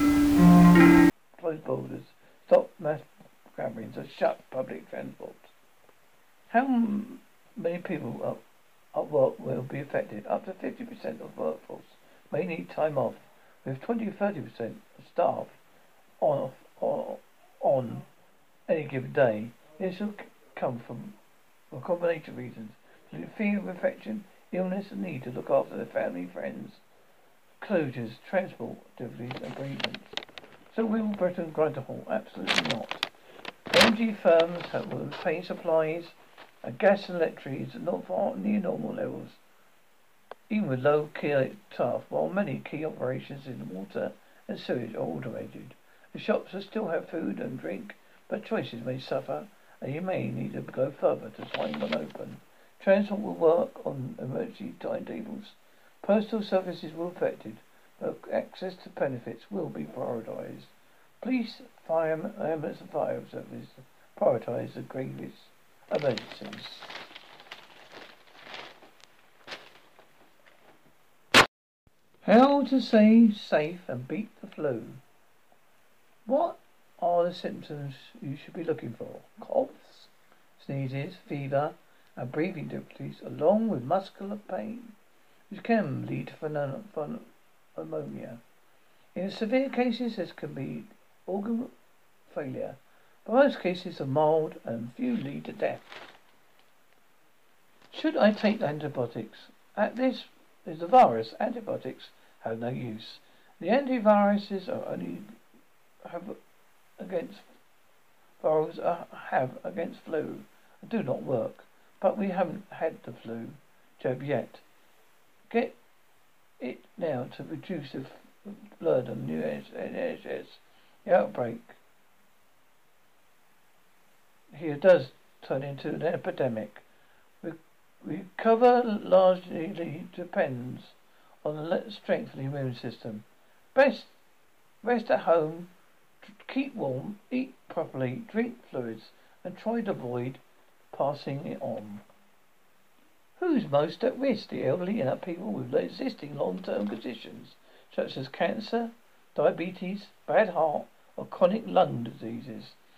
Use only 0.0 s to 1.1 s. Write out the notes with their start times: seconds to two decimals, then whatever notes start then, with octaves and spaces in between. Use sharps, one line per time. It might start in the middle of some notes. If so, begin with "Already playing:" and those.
Already playing: D4
0.35 F3
0.75 E4
0.80 D4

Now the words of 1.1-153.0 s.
close borders, stop mass gatherings or shut public transport. How many people at, work will be affected? Up to 50% of workforce may need time off, with 20 to 30% of staff on, on, on any given day. This will come from a combination of reasons, fear of infection, illness, and need to look after their family, friends, closures, transport activities, and bereavements. So will Britain grind to halt? Absolutely not. Energy firms will supplies and gas and electricity not far near normal levels, even with low key staff, while many key operations in water and sewage are automated. The shops will still have food and drink, but choices may suffer, and you may need to go further to find one open. Transport will work on emergency timetables. Postal services will be affected, but access to benefits will be prioritised. Police, fire, ambulance and fire services prioritise the gravest emergencies. How to stay safe and beat the flu. What are the symptoms you should be looking for? Coughs, sneezes, fever, and breathing difficulties, along with muscular pain, which can lead to pneumonia. In severe cases, this can be organ failure. But most cases are mild and few lead to death. Should I take antibiotics? At this is the virus. Antibiotics have no use. The antiviruses are only have against virals uh, have against flu and do not work. But we haven't had the flu jab yet. Get it now to reduce the blood on new NHS the outbreak here does turn into an epidemic. We, recover largely depends on the strength of the immune system. Best rest at home, keep warm, eat properly, drink fluids, and try to avoid passing it on. Who's most at risk? The elderly and people with existing long-term conditions such as cancer, diabetes, bad heart, or chronic lung diseases.